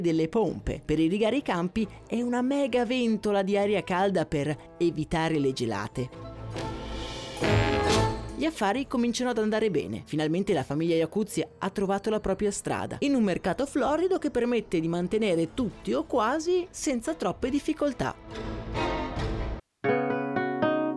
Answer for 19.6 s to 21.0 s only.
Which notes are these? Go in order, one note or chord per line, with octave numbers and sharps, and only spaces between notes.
C#3 B3 C#5
B4
F#4
D#4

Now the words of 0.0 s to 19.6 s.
delle pompe per irrigare i campi e una mega ventola di aria calda per evitare le gelate. Gli affari cominciano ad andare bene. Finalmente la famiglia Iacuzzi ha trovato la propria strada, in un mercato florido che permette di mantenere tutti o quasi senza troppe difficoltà.